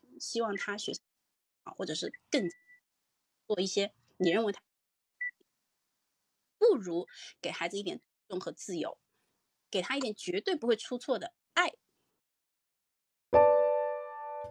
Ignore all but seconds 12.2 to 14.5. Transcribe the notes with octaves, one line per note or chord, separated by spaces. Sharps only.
B4 D5 A5